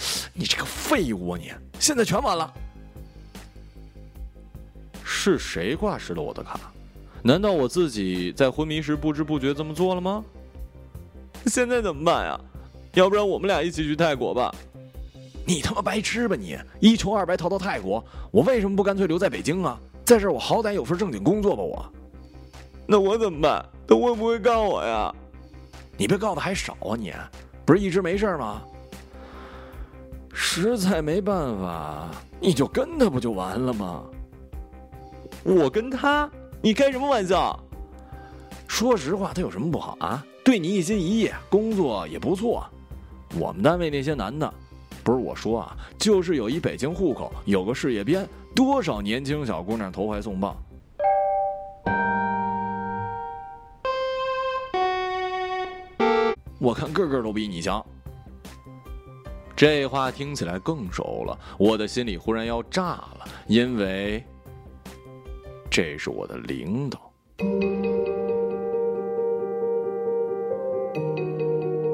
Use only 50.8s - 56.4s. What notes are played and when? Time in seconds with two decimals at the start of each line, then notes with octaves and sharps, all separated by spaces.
51.00 D5 G5
51.86 G#2 G3 A#4 G5
53.85 C5
54.74 F#4
56.00 A#3 G4 A4